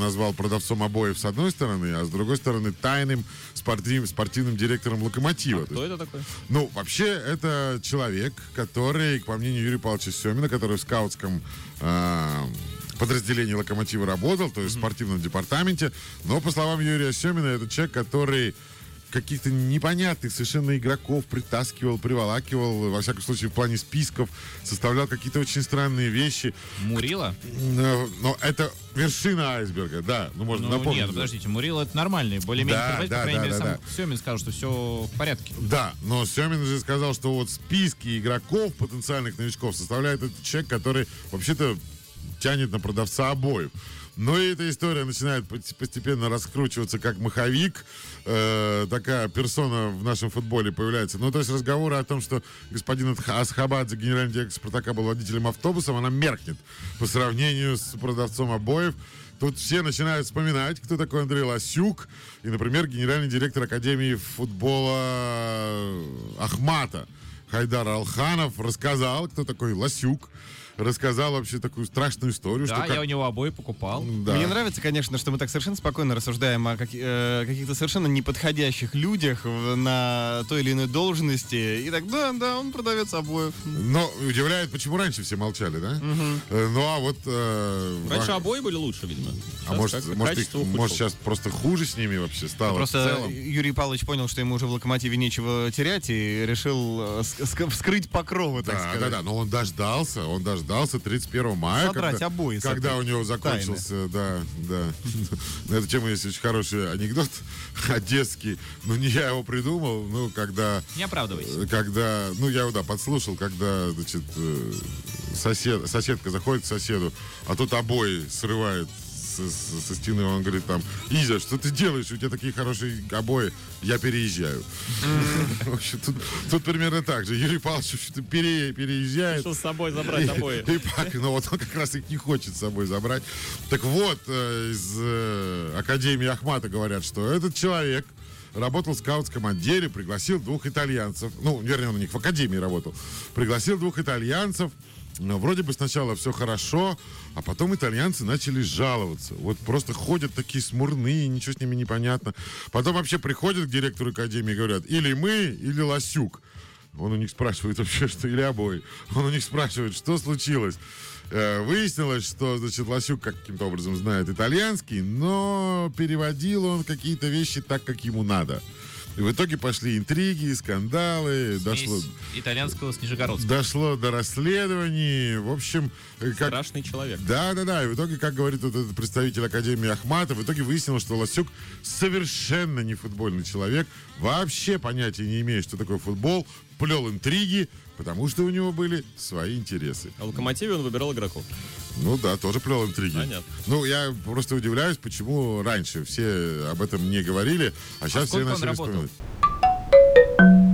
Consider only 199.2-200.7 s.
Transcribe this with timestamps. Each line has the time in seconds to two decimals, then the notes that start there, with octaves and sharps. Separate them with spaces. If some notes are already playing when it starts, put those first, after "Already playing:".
199.43 D6
199.63 F#5
199.93 C#5
200.16 B4
200.39 F#3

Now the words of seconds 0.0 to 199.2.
назвал продавцом обоев с одной стороны, а с другой стороны тайным спортивным, спортивным директором «Локомотива». То Кто это такой? ну, вообще, это человек, который, по мнению Юрия Павловича Семина, который в скаутском э, подразделении «Локомотива» работал, то есть в спортивном департаменте, но, по словам Юрия Семина, это человек, который каких-то непонятных совершенно игроков притаскивал, приволакивал, во всяком случае, в плане списков, составлял какие-то очень странные вещи. Мурила? Но, но это вершина айсберга, да. Ну, можно Ну, напомнить. нет, подождите, Мурила это нормальный, более-менее Да, да, по крайней да, мере, да, сам да. Семин сказал, что все в порядке. Да, но Семин же сказал, что вот списки игроков, потенциальных новичков, составляет этот человек, который вообще-то тянет на продавца обоев. Но и эта история начинает постепенно раскручиваться как маховик. Э, такая персона в нашем футболе появляется. Ну, то есть разговоры о том, что господин Асхабадзе, генеральный директор Спартака, был водителем автобуса, она меркнет по сравнению с продавцом обоев. Тут все начинают вспоминать, кто такой Андрей Лосюк. И, например, генеральный директор Академии футбола Ахмата Хайдар Алханов рассказал, кто такой Лосюк. Рассказал вообще такую страшную историю. Да, что я как- у него обои покупал. Да. Мне нравится, конечно, что мы так совершенно спокойно рассуждаем о каки- э, каких-то совершенно неподходящих людях в- на той или иной должности. И так, да, да, он продавец обоев. Но удивляет, почему раньше все молчали, да? Э, Ну, а вот... э, Раньше ва- обои были лучше, видимо. А Сейчас может, как-то может, их- качество ухудшилось. может, сейчас просто хуже с ними вообще стало в Просто целом? Юрий Павлович понял, что ему уже в локомотиве нечего терять и решил э, вскрыть покровы, так Да, сказать. да, да, но он дождался, он дождался 31 мая, Содрать когда, обои когда у него закончился, да, да. На эту тему есть очень хороший анекдот одесский, но не я его придумал, ну, когда, Не оправдывайся. э, когда, ну, я его, да, подслушал, когда, значит, э, сосед, соседка заходит к соседу, а тот обои срывает с- с- со стены, он говорит там, Изя, что ты делаешь? У тебя такие хорошие обои, я переезжаю. В общем, тут, тут примерно так же. Юрий Павлович что-то пере- переезжает. Решил с собой забрать обои. И, пак, ну вот он как раз их не хочет с собой забрать. Так вот, э, из э, Академии Ахмата говорят, что этот человек работал в скаутском отделе, пригласил двух итальянцев, ну, вернее, он у них в Академии работал, пригласил двух итальянцев, но вроде бы сначала все хорошо, а потом итальянцы начали жаловаться. Вот просто ходят такие смурные, ничего с ними не понятно. Потом вообще приходят к директору академии и говорят, или мы, или Лосюк. Он у них спрашивает вообще, что или обои. Он у них спрашивает, что случилось. Э, выяснилось, что, значит, Лосюк каким-то образом знает итальянский, но переводил он какие-то вещи так, как ему надо. И в итоге пошли интриги, скандалы, дошло, Смесь итальянского с Нижегородским. дошло до расследований. В общем, э, как, Страшный человек. да, да, да. И в итоге, как говорит вот этот представитель Академии Ахмата, в итоге выяснилось, что Лосюк совершенно не футбольный человек, вообще понятия не имеет, что такое футбол, плел интриги, потому что у него были свои интересы. А в Локомотиве он выбирал игроков. Ну да, тоже плел интриги. Понятно. Ну, я просто удивляюсь, почему раньше все об этом не говорили, а сейчас А все сколько он начали работал? вспоминать.